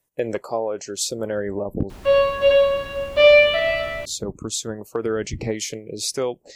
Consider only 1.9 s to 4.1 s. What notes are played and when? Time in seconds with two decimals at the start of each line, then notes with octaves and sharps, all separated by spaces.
2.05 C#5
2.42 C#5
3.17 D5
3.53 E5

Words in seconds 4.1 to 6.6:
So pursuing further education is still